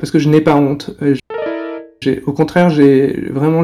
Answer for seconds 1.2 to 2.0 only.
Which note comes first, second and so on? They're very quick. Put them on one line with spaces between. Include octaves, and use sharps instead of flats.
A4 A#4 D#5 D5 E4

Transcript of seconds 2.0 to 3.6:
Au contraire, vraiment,